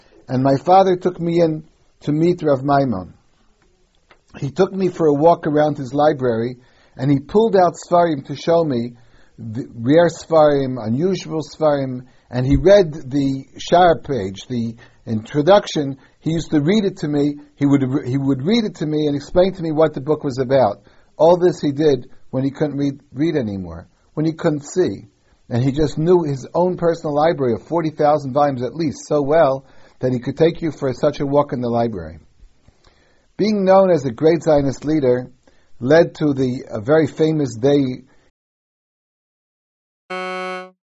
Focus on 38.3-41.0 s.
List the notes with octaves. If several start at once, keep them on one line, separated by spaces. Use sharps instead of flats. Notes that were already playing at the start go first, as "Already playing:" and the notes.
F#3